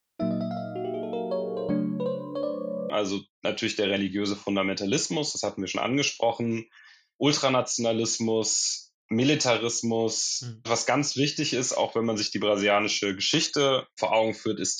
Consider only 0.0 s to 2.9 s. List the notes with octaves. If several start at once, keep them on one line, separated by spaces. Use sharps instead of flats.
A#2 F#3 A#3 D#4 E5
D#5
E5
F5
E5
F#4
G4
G#4
A4
A#4
C#5
C5
C#3 F#3 A3 D4 C#5
B4
C5
C#5
D5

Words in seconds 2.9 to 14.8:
Also natürlich der religiöse Fundamentalismus, das hatten wir schon angesprochen, Ultranationalismus, Militarismus. Mhm. Was ganz wichtig ist, auch wenn man sich die brasilianische Geschichte vor Augen führt, ist